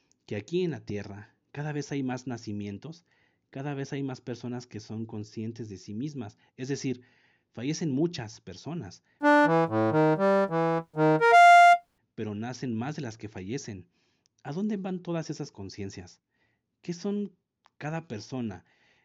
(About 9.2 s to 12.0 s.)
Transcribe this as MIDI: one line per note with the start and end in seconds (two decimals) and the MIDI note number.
9.23 9.45 62
9.45 9.64 52
9.69 9.90 45
9.92 10.13 51
10.18 10.44 55
10.50 10.78 52
10.96 11.16 51
11.21 11.31 70
11.32 11.73 77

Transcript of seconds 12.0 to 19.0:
pero nacen más de las que fallecen. ¿A dónde van todas esas conciencias? ¿Qué son cada persona?